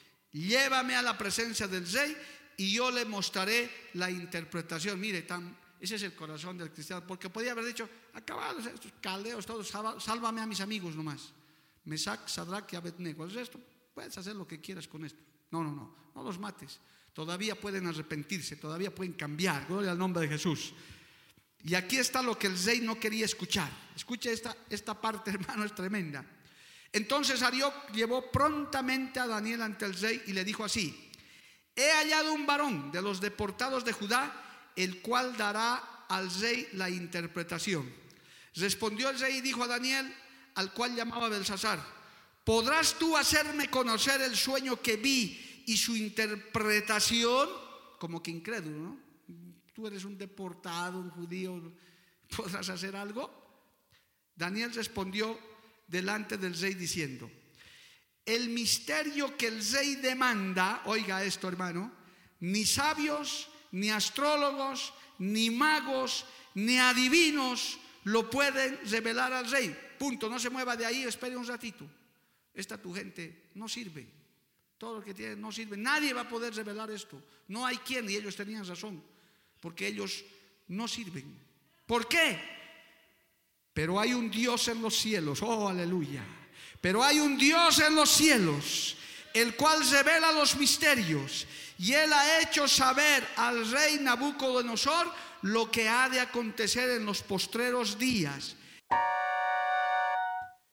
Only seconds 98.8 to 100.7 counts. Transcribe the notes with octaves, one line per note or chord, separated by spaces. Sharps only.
C#5 D5 F#5 A#5